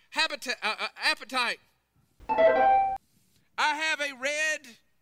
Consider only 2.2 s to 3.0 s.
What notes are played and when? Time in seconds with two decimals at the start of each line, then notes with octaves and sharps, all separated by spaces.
2.29 A5
2.38 E5
2.47 C5
2.56 G5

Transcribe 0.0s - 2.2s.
habitat, uh, uh, appetite.